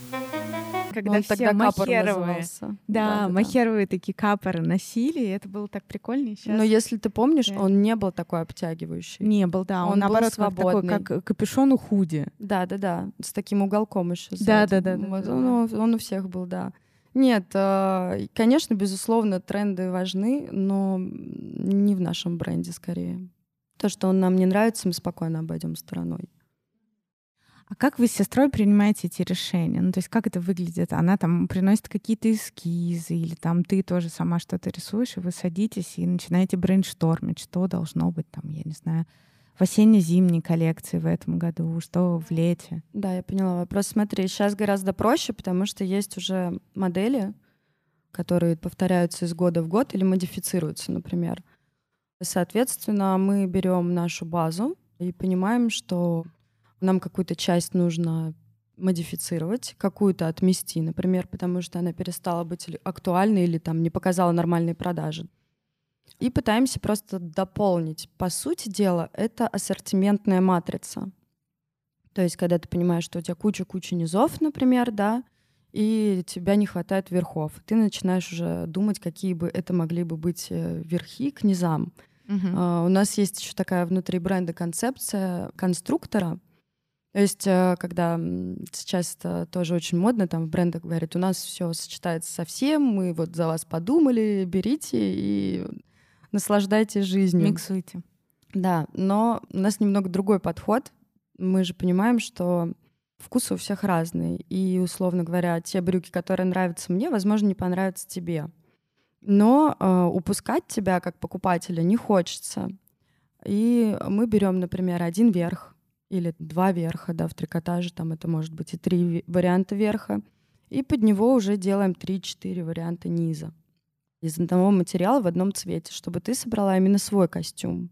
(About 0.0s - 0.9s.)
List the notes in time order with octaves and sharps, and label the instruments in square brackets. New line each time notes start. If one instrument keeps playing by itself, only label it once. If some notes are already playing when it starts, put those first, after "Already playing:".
Already playing: [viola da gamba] B2
[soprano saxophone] C4
[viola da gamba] A2 [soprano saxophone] D#4
[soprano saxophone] E4
F#4